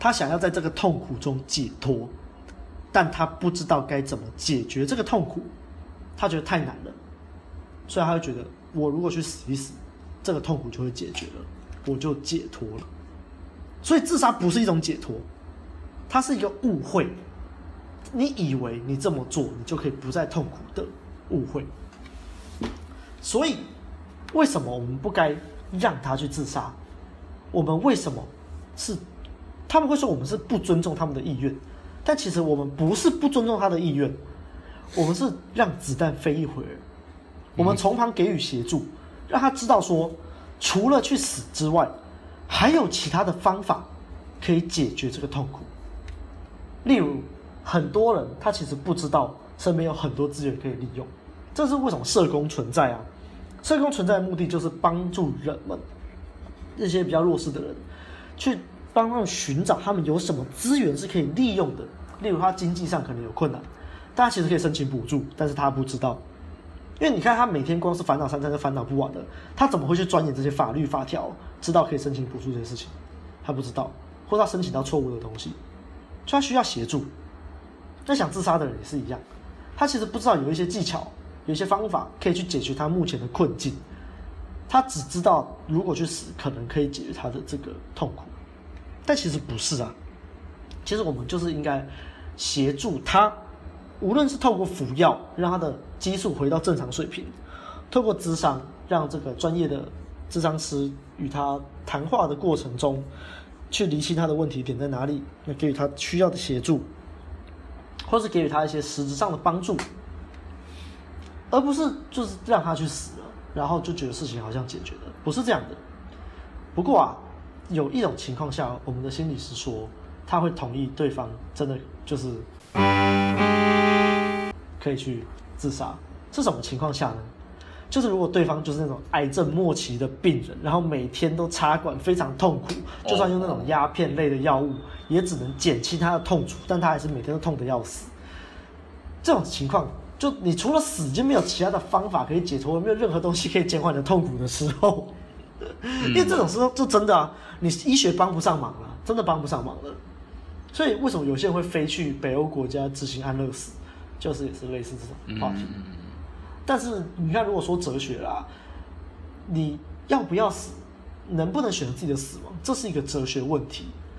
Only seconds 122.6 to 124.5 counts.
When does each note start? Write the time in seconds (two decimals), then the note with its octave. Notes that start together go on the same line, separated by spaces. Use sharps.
122.75 G2 G3 B4
123.37 G#3 G4